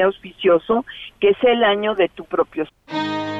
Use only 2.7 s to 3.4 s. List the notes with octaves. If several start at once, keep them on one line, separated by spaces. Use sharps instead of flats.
G#2 D#3 D#4